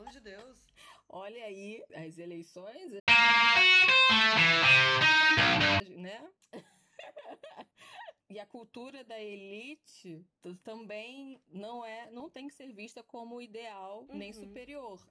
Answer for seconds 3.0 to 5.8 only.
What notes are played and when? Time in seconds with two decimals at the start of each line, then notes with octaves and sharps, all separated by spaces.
3.08 A#3
3.56 F#4
3.89 C5
4.10 A3
4.38 E3
4.64 C3
5.02 D#4
5.38 B1
5.61 G2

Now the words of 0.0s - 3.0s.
amor de Deus. Olha aí as eleições,